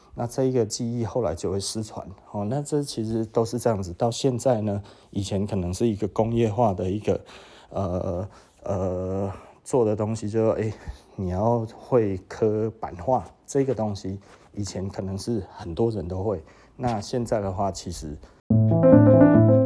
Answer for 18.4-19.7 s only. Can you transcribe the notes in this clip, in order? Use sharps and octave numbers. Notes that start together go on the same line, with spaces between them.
A2
E3
C4
A2 D4
C4
E3
D4
A2 E4
C4